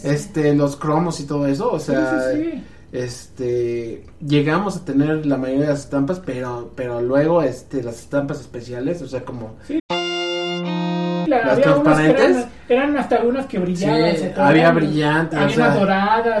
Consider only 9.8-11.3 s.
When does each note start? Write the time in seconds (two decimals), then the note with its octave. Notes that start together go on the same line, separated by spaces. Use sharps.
9.90 F3 F5
10.65 D#4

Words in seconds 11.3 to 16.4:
la, las unas transparentes eran, eran hasta unas que brillaban. Sí, había brillantes, Había o sea, una dorada,